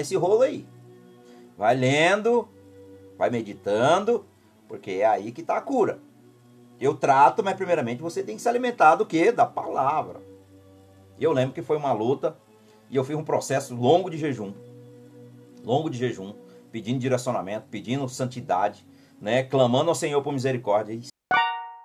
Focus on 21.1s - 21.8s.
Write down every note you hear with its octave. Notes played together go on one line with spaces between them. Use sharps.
F#5 A#5 D6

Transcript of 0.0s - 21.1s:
esse rolo aí. Vai lendo, vai meditando, porque é aí que está a cura. Eu trato, mas primeiramente você tem que se alimentar do que? Da palavra. Eu lembro que foi uma luta e eu fiz um processo longo de jejum. Longo de jejum, pedindo direcionamento, pedindo santidade, né? Clamando ao Senhor por misericórdia.